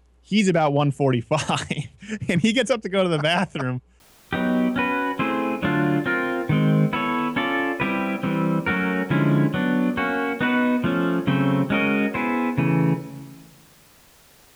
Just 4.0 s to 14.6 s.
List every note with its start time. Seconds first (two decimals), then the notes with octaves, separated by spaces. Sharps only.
4.33 F#3 B3 D#4 G4
4.76 C#4 F#4 B4
5.19 A3 C4 E4 G#4 C5
5.62 D3 F#3 A3 D4 F4
6.06 C4 F4 A#4
6.49 D#3 G#3 C4
6.93 B3 E4 A4 C#5
7.36 C#4 F4 A4 D5
7.80 G3 C4 E4 G4 B4
8.23 E3 G3 C4
8.66 F#3 A3 C#4 F#4 A#4
9.10 D3 F3 G#3 C#4 E4
9.54 F#3 B3 D4
9.97 A#3 C#4 F#4
10.41 B3 D#4 F#4 B4
10.84 F3 A3 C#4
11.27 C#3 F#3 A3 C4
11.70 G#3 C#4 F#4 A#4 D#5
12.14 B3 E4 G#4 C5
12.58 C#3 E3 A3